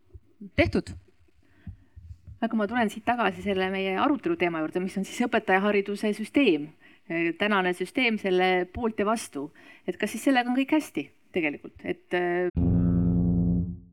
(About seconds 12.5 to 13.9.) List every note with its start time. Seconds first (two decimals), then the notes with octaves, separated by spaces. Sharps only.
12.57 A1 F2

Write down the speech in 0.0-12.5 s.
tehtud aga ma tulen siit tagasi selle meie arutelu teema juurde, mis on siis õpetajahariduse süsteem. tänane süsteem selle poolt ja vastu, et kas siis sellega on kõik hästi tegelikult, et